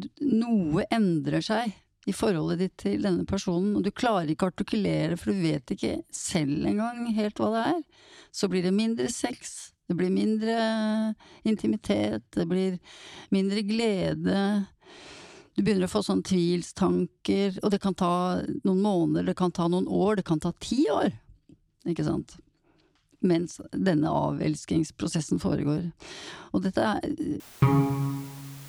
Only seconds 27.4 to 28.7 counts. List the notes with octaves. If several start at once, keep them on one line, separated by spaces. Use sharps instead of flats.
C#3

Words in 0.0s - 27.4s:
noe endrer seg i forholdet ditt til denne personen, og du klarer ikke å artikulere, for du vet ikke selv engang helt hva det er, så blir det mindre sex, det blir mindre intimitet, det blir mindre glede. Du begynner å få sånne tvilstanker, og det kan ta noen måneder, det kan ta noen år, det kan ta ti år, ikke sant? Mens denne avelskingsprosessen foregår. Og dette er